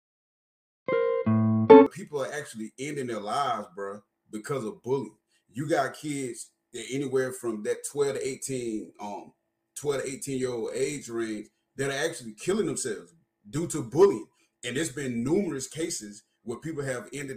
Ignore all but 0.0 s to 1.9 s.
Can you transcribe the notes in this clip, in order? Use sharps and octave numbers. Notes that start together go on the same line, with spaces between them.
A#4 C5
A2
C4 C#4 A4 C#5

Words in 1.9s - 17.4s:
people are actually ending their lives bro because of bullying you got kids that anywhere from that 12 to 18 um 12 to 18 year old age range that are actually killing themselves due to bullying and there's been numerous cases where people have ended